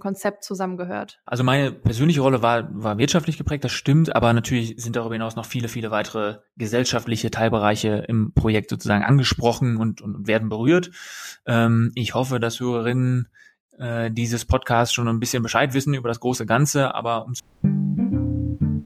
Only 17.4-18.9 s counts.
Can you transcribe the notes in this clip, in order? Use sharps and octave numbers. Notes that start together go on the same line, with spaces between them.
D3 G3
G3 A#3 B3
E2 A#2 C4 D4
F2 D3 A3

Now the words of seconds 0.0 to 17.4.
Konzept zusammengehört? Also meine persönliche Rolle war, war wirtschaftlich geprägt, das stimmt, aber natürlich sind darüber hinaus noch viele, viele weitere gesellschaftliche Teilbereiche im Projekt sozusagen angesprochen und, und werden berührt. Ähm, ich hoffe, dass Hörerinnen äh, dieses Podcast schon ein bisschen Bescheid wissen über das große Ganze, aber um es